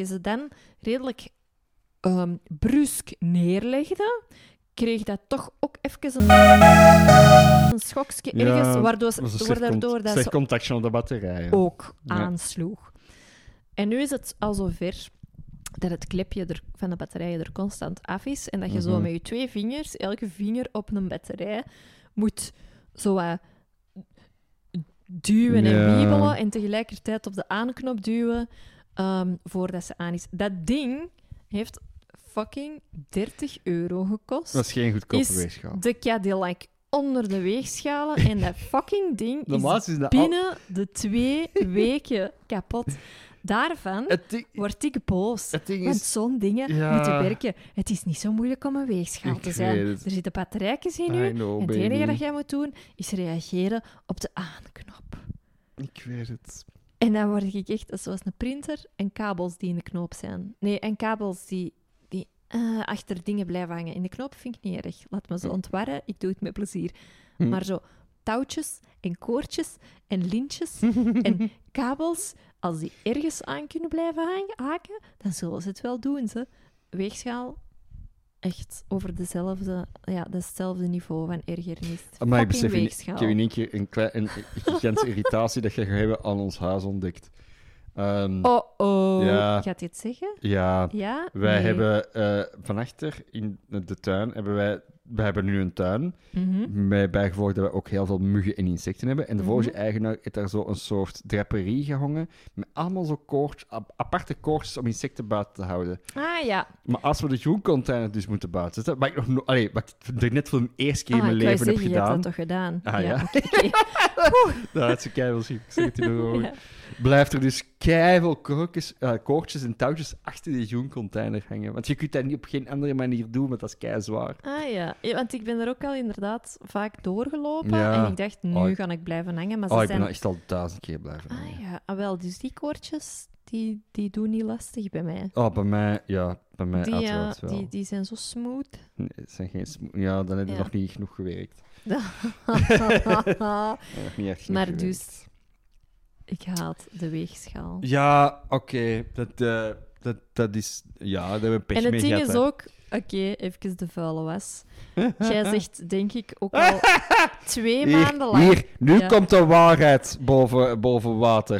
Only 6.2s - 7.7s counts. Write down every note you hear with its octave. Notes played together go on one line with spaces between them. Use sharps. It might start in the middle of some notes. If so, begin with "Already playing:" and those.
Already playing: E2 G#3
D#5 F#5
E3 E5 G#5
C#3 D#5 F#5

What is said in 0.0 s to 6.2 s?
ze dan redelijk ehm brusk neerlegde, kreeg dat toch ook even